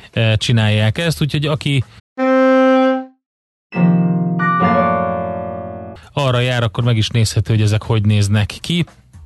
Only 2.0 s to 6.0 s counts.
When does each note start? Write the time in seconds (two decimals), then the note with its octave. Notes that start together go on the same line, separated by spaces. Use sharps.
2.19 C4
3.72 C3 D#3 F3 A#3 B6 E7
4.39 D6 F#6 A#6
4.60 F#2 A2 A#3 F5 F#6 A6
4.74 C#5 D5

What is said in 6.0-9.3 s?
arra jár, akkor meg is nézhető, hogy ezek hogy néznek ki.